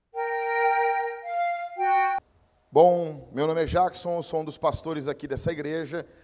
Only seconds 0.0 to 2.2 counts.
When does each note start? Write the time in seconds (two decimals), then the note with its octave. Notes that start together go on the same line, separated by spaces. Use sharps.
0.15 A#4 G5
1.23 F5
1.77 F#4 G5